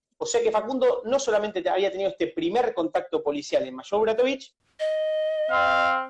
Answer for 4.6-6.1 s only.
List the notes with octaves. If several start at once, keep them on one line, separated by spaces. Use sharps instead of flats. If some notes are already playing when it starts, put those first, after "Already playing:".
D#5
C4 F5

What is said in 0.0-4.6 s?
O sea que Facundo no solamente había tenido este primer contacto policial en Mayor Bratovich,